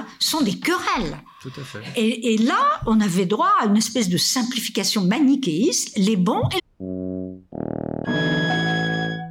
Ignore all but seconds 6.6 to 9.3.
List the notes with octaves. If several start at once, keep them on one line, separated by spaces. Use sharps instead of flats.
F#2
D#1
B1 D3 E3 G#6
A1 F#5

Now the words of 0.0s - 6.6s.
sont des querelles. Tout à fait. Et, et, là, on avait droit à une espèce de simplification manichéiste, les bons et